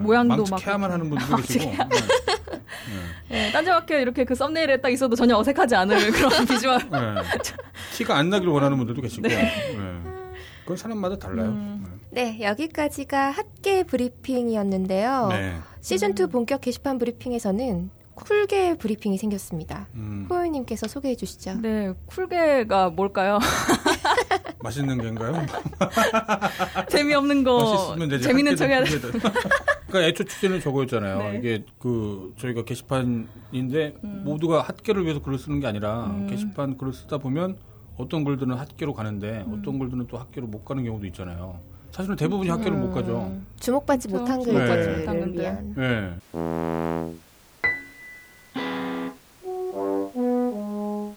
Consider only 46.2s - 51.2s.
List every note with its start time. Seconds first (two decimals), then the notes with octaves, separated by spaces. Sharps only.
46.34 E2
47.64 B6
48.56 C4 G#4 B4
49.44 F#4
49.72 G2
50.16 B3
50.52 G#3